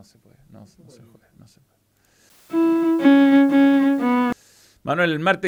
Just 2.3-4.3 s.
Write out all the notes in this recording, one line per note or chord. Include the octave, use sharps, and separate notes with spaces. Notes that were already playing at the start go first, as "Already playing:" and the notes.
E4
C#4
C#4
B3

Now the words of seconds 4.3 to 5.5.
Manuel, el martes